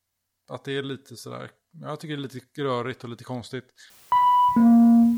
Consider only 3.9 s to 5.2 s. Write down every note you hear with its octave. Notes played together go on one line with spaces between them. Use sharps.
B5
A#3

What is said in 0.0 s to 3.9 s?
Att det är lite sådär, jag tycker det är lite rörigt och lite konstigt.